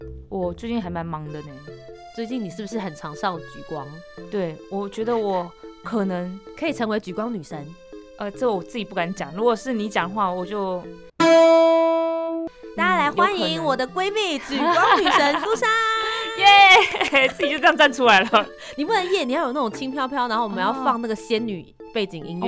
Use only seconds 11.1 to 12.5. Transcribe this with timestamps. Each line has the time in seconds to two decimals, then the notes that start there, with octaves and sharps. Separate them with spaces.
11.20 E4